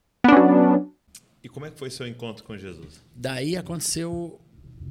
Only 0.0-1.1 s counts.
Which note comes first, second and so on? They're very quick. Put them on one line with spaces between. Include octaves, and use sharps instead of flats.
B3 D4 C#4 F#3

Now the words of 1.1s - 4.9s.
e como é que foi seu encontro com Jesus? Daí aconteceu